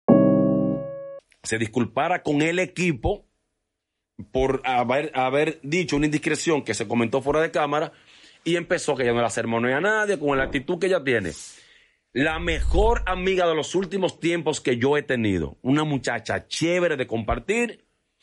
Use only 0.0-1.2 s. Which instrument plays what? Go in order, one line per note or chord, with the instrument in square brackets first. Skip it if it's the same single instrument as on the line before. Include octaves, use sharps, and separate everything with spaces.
[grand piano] C2 C3 D#3 C#5